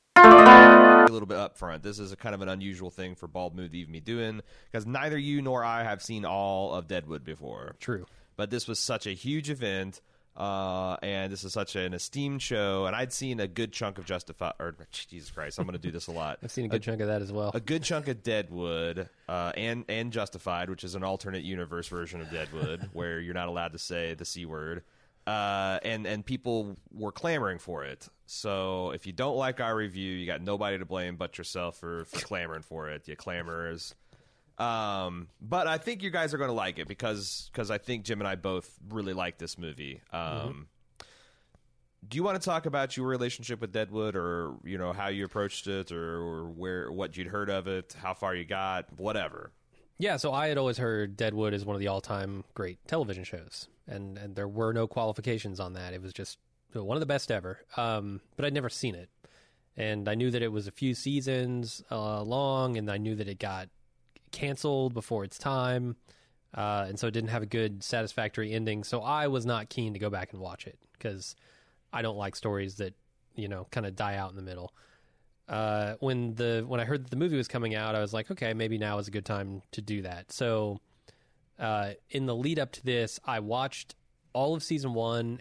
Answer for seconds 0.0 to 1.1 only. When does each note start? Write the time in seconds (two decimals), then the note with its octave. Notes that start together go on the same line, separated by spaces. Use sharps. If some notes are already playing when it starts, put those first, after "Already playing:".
0.16 F4
0.24 A3
0.31 D5
0.38 D#5
0.46 B3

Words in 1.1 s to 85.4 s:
a little bit upfront. This is a kind of an unusual thing for Bald Move to even be doing because neither you nor I have seen all of Deadwood before. True. But this was such a huge event, uh, and this is such an esteemed show. And I'd seen a good chunk of Justified, or Jesus Christ, I'm going to do this a lot. I've seen a good chunk of that as well. a good chunk of Deadwood uh, and and Justified, which is an alternate universe version of Deadwood, where you're not allowed to say the c word, uh, and and people were clamoring for it. So if you don't like our review, you got nobody to blame but yourself for for clamoring for it. You clamorers. Um, but I think you guys are going to like it because because I think Jim and I both really like this movie. Um, Do you want to talk about your relationship with Deadwood, or you know how you approached it, or, or where what you'd heard of it, how far you got, whatever? yeah, so I had always heard Deadwood is one of the all-time great television shows, and and there were no qualifications on that. It was just one of the best ever. Um, but I'd never seen it, and I knew that it was a few seasons uh, long, and I knew that it got canceled before its time, uh, and so it didn't have a good, satisfactory ending. So I was not keen to go back and watch it because I don't like stories that you know kind of die out in the middle. Uh, when the when I heard that the movie was coming out, I was like, okay, maybe now is a good time to do that. So, uh, in the lead up to this, I watched all of season one